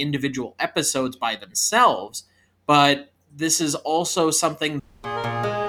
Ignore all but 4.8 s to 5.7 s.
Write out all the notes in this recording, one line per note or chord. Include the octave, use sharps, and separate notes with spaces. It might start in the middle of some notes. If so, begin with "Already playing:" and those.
A#2 G#4
A#4
A#2 G#4
G#3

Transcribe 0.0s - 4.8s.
individual episodes by themselves. But this is also something